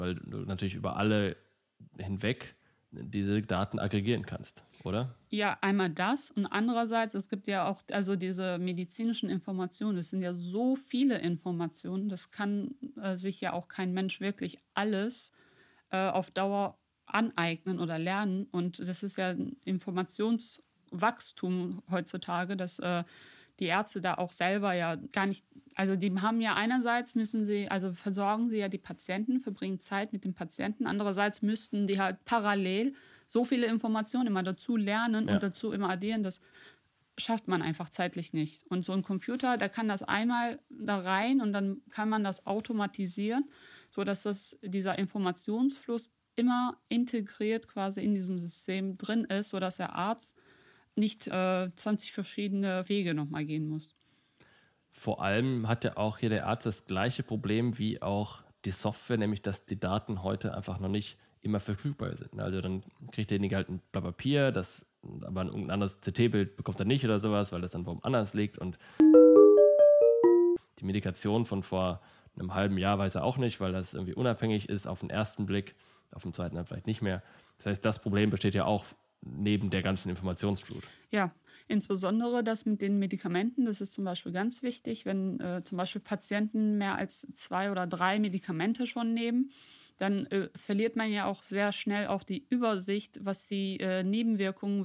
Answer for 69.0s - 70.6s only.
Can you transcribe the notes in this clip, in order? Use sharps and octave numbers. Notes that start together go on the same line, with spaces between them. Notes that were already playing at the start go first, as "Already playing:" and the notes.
Already playing: D#4
B4
G#4
D5
D5
A#4
F4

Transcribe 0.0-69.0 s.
weil du natürlich über alle hinweg diese Daten aggregieren kannst, oder? Ja, einmal das und andererseits, es gibt ja auch also diese medizinischen Informationen, es sind ja so viele Informationen, das kann äh, sich ja auch kein Mensch wirklich alles äh, auf Dauer aneignen oder lernen und das ist ja ein Informationswachstum heutzutage, dass äh, die Ärzte da auch selber ja gar nicht, also die haben ja einerseits müssen sie, also versorgen sie ja die Patienten, verbringen Zeit mit den Patienten, andererseits müssten die halt parallel so viele Informationen immer dazu lernen ja. und dazu immer addieren, das schafft man einfach zeitlich nicht. Und so ein Computer, der kann das einmal da rein und dann kann man das automatisieren, sodass das, dieser Informationsfluss immer integriert quasi in diesem System drin ist, sodass der Arzt nicht äh, 20 verschiedene Wege nochmal gehen muss. Vor allem hat ja auch hier der Arzt das gleiche Problem wie auch die Software, nämlich dass die Daten heute einfach noch nicht immer verfügbar sind. Also dann kriegt derjenige halt ein Blatt Papier, das aber ein anderes CT-Bild bekommt er nicht oder sowas, weil das dann woanders liegt und